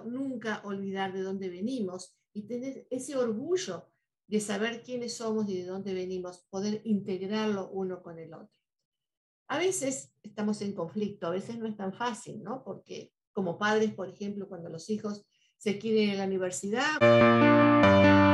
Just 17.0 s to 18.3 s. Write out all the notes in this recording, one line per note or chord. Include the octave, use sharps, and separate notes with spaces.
A#2 D5
A#2
D4
D4
G2 D5
D4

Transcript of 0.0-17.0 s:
nunca olvidar de dónde venimos y tener ese orgullo de saber quiénes somos y de dónde venimos, poder integrarlo uno con el otro. A veces estamos en conflicto, a veces no es tan fácil, ¿no? Porque como padres, por ejemplo, cuando los hijos se quieren ir a la universidad,